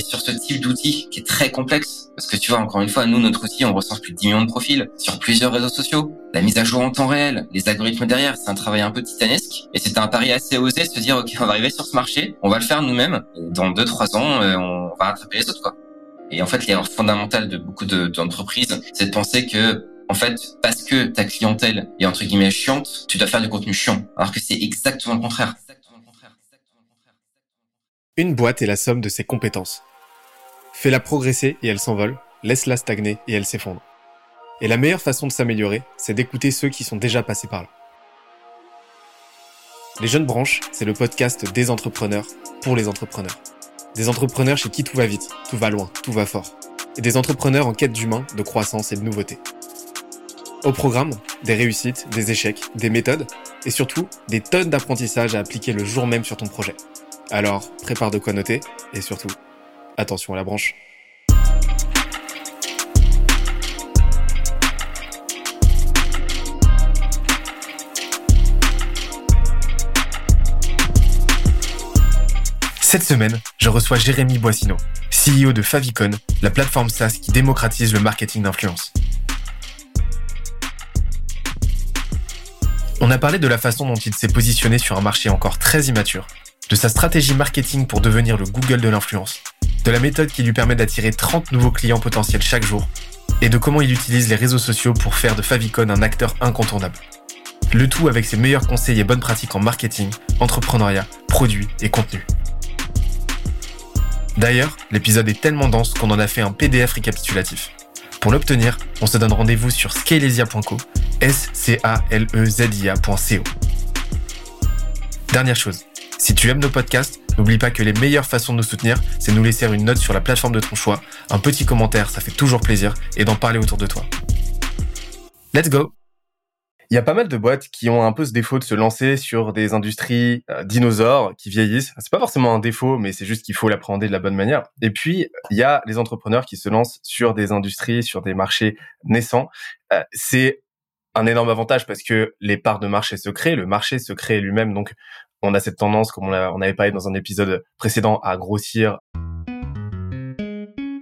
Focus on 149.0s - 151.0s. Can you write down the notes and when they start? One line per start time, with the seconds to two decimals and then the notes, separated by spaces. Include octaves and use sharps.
149.15 E2
149.48 B3
149.62 C#2
149.75 G#2
149.92 F#2
150.12 C3
150.39 G#3
150.78 C#4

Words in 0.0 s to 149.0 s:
sur ce type d'outil qui est très complexe, parce que tu vois, encore une fois, nous, notre outil, on recense plus de 10 millions de profils sur plusieurs réseaux sociaux. La mise à jour en temps réel, les algorithmes derrière, c'est un travail un peu titanesque. Et c'était un pari assez osé de se dire, OK, on va arriver sur ce marché, on va le faire nous-mêmes. Dans 2-3 ans, euh, on va rattraper les autres, quoi. Et en fait, l'erreur fondamentale de beaucoup d'entreprises, c'est de penser que en fait, parce que ta clientèle est entre guillemets chiante, tu dois faire du contenu chiant. Alors que c'est exactement le contraire. Une boîte est la somme de ses compétences. Fais-la progresser et elle s'envole, laisse-la stagner et elle s'effondre. Et la meilleure façon de s'améliorer, c'est d'écouter ceux qui sont déjà passés par là. Les Jeunes Branches, c'est le podcast des entrepreneurs pour les entrepreneurs. Des entrepreneurs chez qui tout va vite, tout va loin, tout va fort. Et des entrepreneurs en quête d'humain, de croissance et de nouveauté. Au programme, des réussites, des échecs, des méthodes et surtout des tonnes d'apprentissages à appliquer le jour même sur ton projet. Alors, prépare de quoi noter et surtout, attention à la branche. Cette semaine, je reçois Jérémy Boissino, CEO de Favicon, la plateforme SaaS qui démocratise le marketing d'influence. On a parlé de la façon dont il s'est positionné sur un marché encore très immature, de sa stratégie marketing pour devenir le Google de l'influence, de la méthode qui lui permet d'attirer 30 nouveaux clients potentiels chaque jour, et de comment il utilise les réseaux sociaux pour faire de Favicon un acteur incontournable. Le tout avec ses meilleurs conseils et bonnes pratiques en marketing, entrepreneuriat, produits et contenu. D'ailleurs, l'épisode est tellement dense qu'on en a fait un PDF récapitulatif. Pour l'obtenir, on se donne rendez-vous sur scalesia.co, s c a l e z i. Dernière chose, si tu aimes nos podcasts, n'oublie pas que les meilleures façons de nous soutenir, c'est de nous laisser une note sur la plateforme de ton choix, un petit commentaire, ça fait toujours plaisir, et d'en parler autour de toi. Let's go il y a pas mal de boîtes qui ont un peu ce défaut de se lancer sur des industries euh, dinosaures qui vieillissent. C'est pas forcément un défaut, mais c'est juste qu'il faut l'appréhender de la bonne manière. Et puis, il y a les entrepreneurs qui se lancent sur des industries, sur des marchés naissants. Euh, c'est un énorme avantage parce que les parts de marché se créent, le marché se crée lui-même. Donc, on a cette tendance, comme on, on avait parlé dans un épisode précédent, à grossir